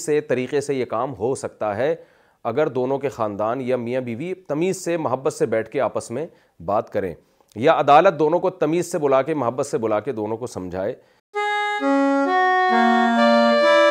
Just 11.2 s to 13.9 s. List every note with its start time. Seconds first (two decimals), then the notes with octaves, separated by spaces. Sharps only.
11.35 G#4
11.81 C#4
12.26 F#4
12.71 A#3
13.17 D5
13.63 E4